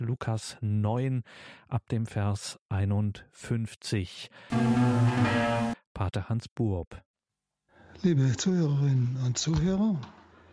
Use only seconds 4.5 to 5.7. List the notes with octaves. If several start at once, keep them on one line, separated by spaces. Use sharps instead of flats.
B2 A#3
B2
B3
A#2
B2
G#2 B3
A#2 A#3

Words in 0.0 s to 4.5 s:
Lukas 9 ab dem Vers 51.